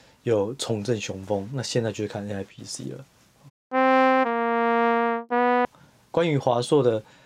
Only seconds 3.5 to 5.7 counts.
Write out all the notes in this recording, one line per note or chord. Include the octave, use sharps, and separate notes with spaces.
C4
A#3
B3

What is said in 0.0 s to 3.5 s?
有重振雄风。那现在就是看 AI PC 了。